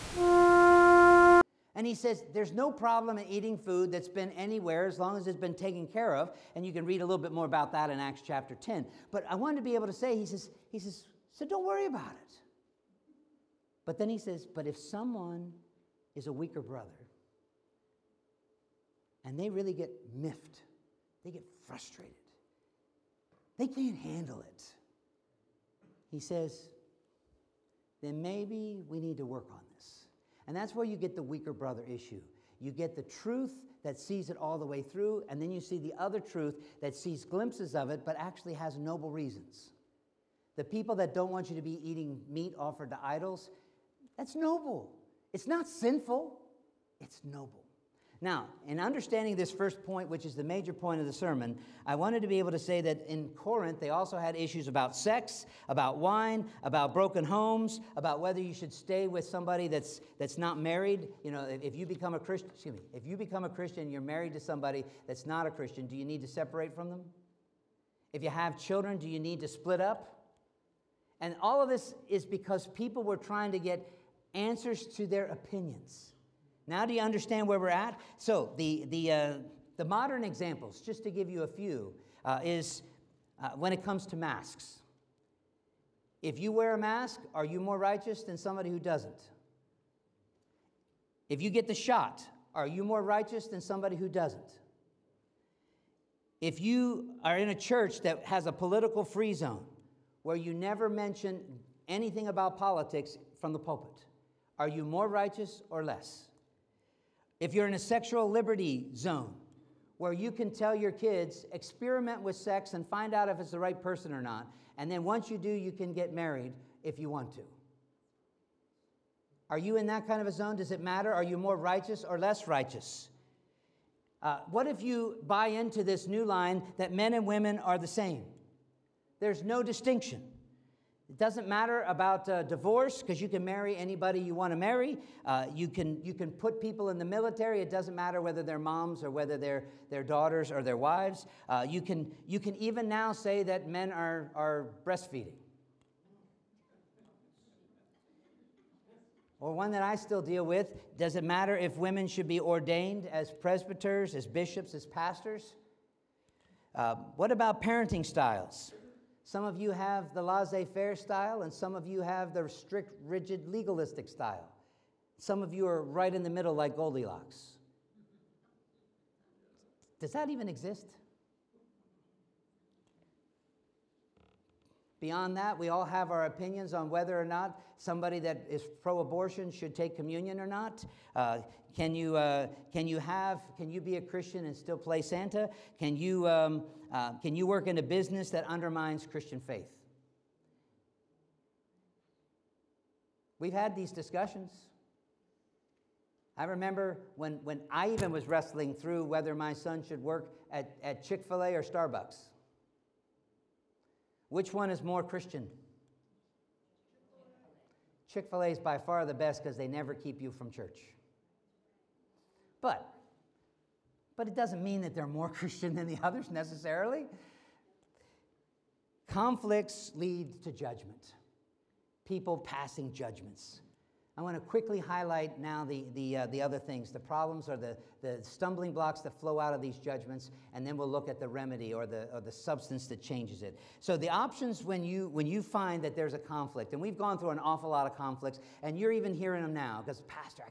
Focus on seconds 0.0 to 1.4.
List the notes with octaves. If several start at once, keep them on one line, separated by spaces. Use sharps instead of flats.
F4